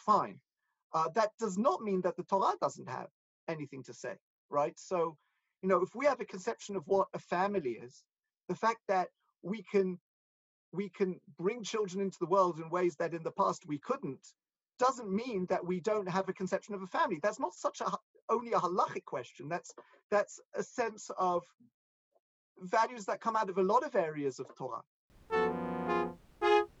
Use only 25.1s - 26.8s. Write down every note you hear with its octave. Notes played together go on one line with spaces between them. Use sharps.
F#2 F3 B3 F#4 A4
F4 G#4
F4 G#4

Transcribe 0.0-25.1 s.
fine. Uh, that does not mean that the Torah doesn't have anything to say, right? So, you know, if we have a conception of what a family is, the fact that we can we can bring children into the world in ways that in the past we couldn't doesn't mean that we don't have a conception of a family. That's not such a only a halachic question. That's that's a sense of values that come out of a lot of areas of Torah.